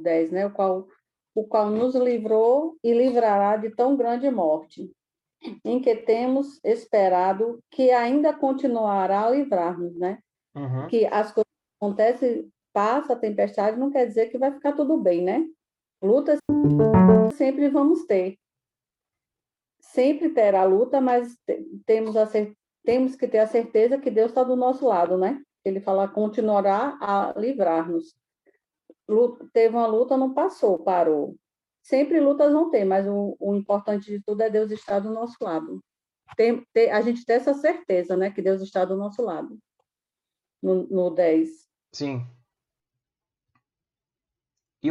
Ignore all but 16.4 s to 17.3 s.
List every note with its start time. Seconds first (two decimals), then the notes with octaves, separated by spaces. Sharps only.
16.49 D4
16.64 D3
16.79 A3
16.94 F#3
17.08 A3